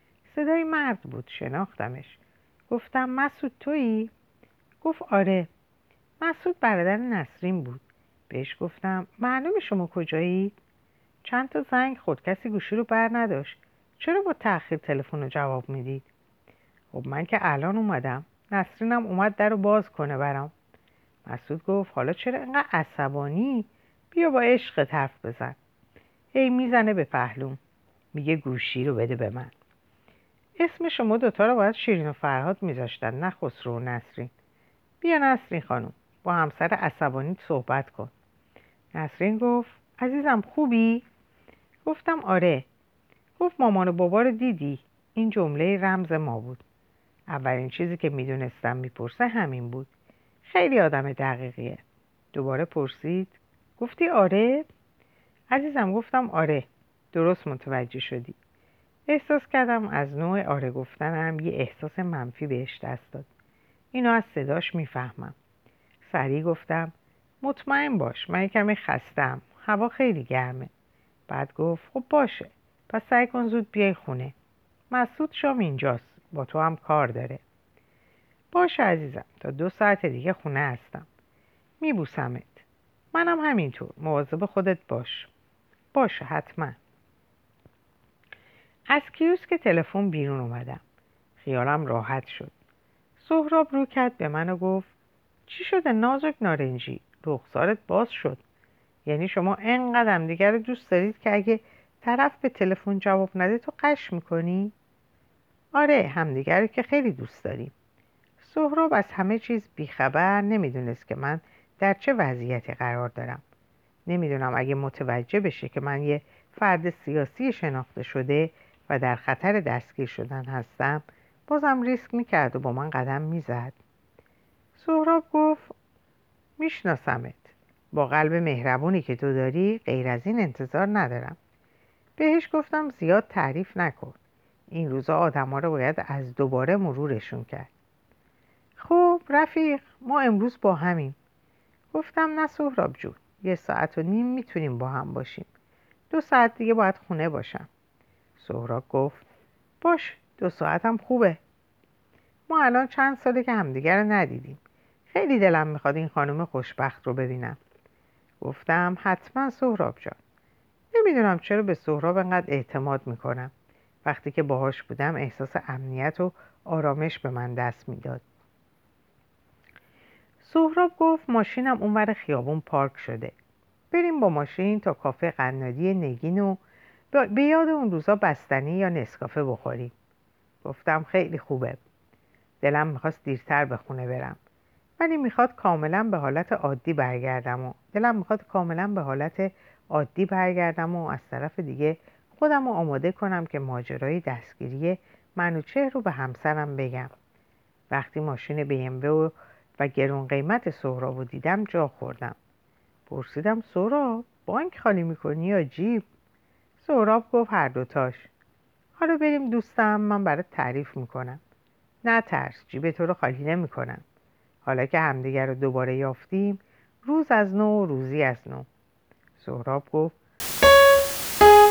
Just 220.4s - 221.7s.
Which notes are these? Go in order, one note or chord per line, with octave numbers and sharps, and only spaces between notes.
C#5
G#4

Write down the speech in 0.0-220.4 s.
صدای مرد بود شناختمش. گفتم مسعود تویی؟ گفت آره. مسعود برادر نسرین بود. بهش گفتم معلوم شما کجایی؟ چند تا زنگ خود کسی گوشی رو بر نداشت. چرا با تاخیر تلفن رو جواب می‌دید؟ خب من که الان اومدم. نسرینم اومد در رو باز کنه برام. مسعود گفت حالا چرا اینقدر عصبانی؟ بیا با عشق حرف بزن. هی می‌زنه به پهلوم. میگه گوشی رو بده به من. اسم شما دوتا رو باید شیرین و فرهاد میذاشتن نه خسرو و نسرین. بیا نسرین خانم با همسر عصبانی صحبت کن. نسرین گفت عزیزم خوبی؟ گفتم آره. گفت مامان و بابا رو دیدی؟ این جمله رمز ما بود. اولین چیزی که می‌دونستم می‌پرسه همین بود. خیلی آدم دقیقیه. دوباره پرسید گفتی آره؟ عزیزم گفتم آره درست متوجه شدی. احساس کردم از نوع آره گفتنم یه احساس منفی بهش دست داد. اینو از صداش می‌فهمم. سریع گفتم مطمئن باش من کمی خستم هوا خیلی گرمه. بعد گفت خب باشه پس سعی کن زود بیای خونه. مسعود شام اینجاست با تو هم کار داره. باشه عزیزم تا دو ساعت دیگه خونه هستم. میبوسمت. منم همینطور مواظب خودت باش. باشه حتما. از که تلفن بیرون اومدم. خیالم راحت شد. سهراب رو کرد به من و گفت چی شده نازک نارنجی؟ رخسارت باز شد. یعنی شما انقدر دیگر رو دوست دارید که اگه طرف به تلفن جواب نده تو قش می‌کنی؟ آره همدیگر که خیلی دوست داریم. سهراب از همه چیز بیخبر نمی‌دونست که من در چه وضعیتی قرار دارم. نمی‌دونم اگه متوجه بشه که من یه فرد سیاسی شناخته شده و در خطر دستگیر شدن هستم بازم ریسک می‌کرد و با من قدم می‌زد. سهراب گفت میشناسمت. با قلب مهربونی که تو داری غیر از این انتظار ندارم. بهش گفتم زیاد تعریف نکن. این روزا آدما رو باید از دوباره مرورشون کرد. خب رفیق ما امروز با همیم. گفتم نه سهراب جون. یه ساعت و نیم می‌تونیم با هم باشیم. دو ساعت دیگه باید خونه باشم. سهراب گفت باش دو ساعتم خوبه. ما الان چند ساله که همدیگر رو ندیدیم. خیلی دلم می‌خواد این خانم خوشبخت رو ببینم. گفتم حتما سهراب جان. نمی‌دونم چرا به سهراب انقدر اعتماد می‌کنم. وقتی که باهاش بودم احساس امنیت و آرامش به من دست می‌داد. سهراب گفت ماشینم اونور خیابون پارک شده. بریم با ماشین تا کافه قنادی نگین و به یاد اون روزا بستنی یا نسکافه بخوریم. گفتم خیلی خوبه. دلم می‌خواست دیرتر به خونه برم. ولی می‌خواد کاملا به حالت عادی برگردم و دلم می‌خواد کاملا به حالت عادی برگردم و از طرف دیگه خودم رو آماده کنم که ماجرای دستگیری منوچه رو به همسرم بگم. وقتی ماشین بیمو و گرون قیمت سهراب رو دیدم جا خوردم. پرسیدم سهراب بانک خالی می‌کنی یا جیب؟ سهراب گفت هر دوتاش. حالا بریم دوستم من برات تعریف می‌کنم. نه ترس جیب تو رو خالی نمی‌کنم. حالا که همدیگر رو دوباره یافتیم روز از نو و روزی از نو. سهراب گفت